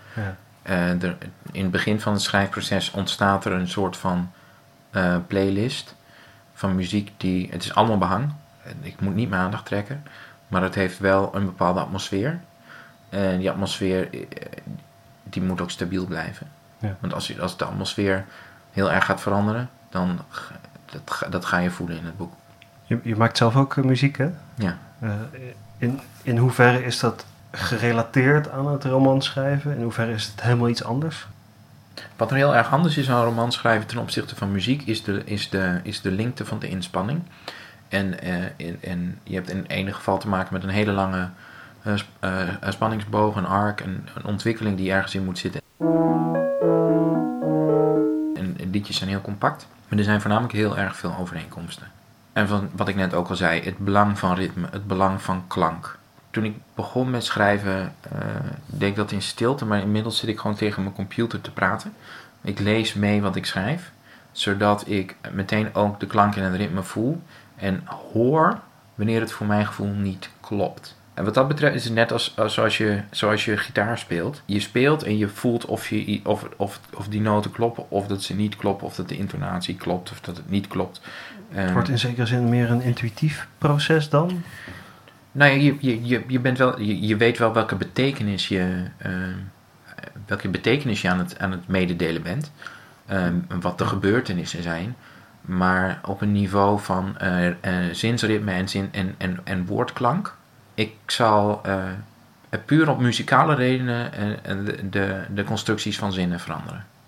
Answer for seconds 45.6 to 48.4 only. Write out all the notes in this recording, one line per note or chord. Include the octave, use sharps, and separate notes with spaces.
E3 D#4
B3
C#5
E3 A4
D#4
B3
D#3 C#5
A4
D#4